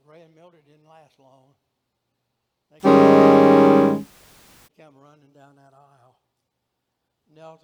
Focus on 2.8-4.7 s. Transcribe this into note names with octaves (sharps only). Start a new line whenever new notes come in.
G#2 D#3 G3 G#3 C#4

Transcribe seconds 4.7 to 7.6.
came running down that aisle, knelt